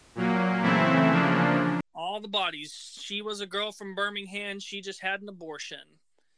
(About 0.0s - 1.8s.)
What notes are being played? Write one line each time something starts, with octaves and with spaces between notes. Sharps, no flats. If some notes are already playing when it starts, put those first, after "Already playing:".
A#2 F#3 A#3
C#3 E3 A3 C4 E4
C#3 F3 A#3 D4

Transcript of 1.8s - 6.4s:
All the bodies. She was a girl from Birmingham. She just had an abortion.